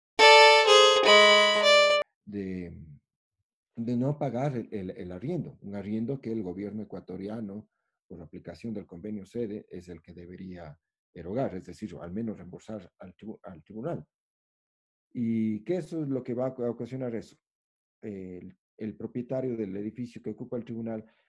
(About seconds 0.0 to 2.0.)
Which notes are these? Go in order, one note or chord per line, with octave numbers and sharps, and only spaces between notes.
A4 D5
G#4 C5
G#3 B5
D5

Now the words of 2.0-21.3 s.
de, de no pagar el, el, arriendo, un arriendo que el gobierno ecuatoriano, por aplicación del convenio sede, es el que debería erogar, es decir, al menos reembolsar al, al tribunal. ¿Y qué es lo que va a ocasionar eso? El, propietario del edificio que ocupa el tribunal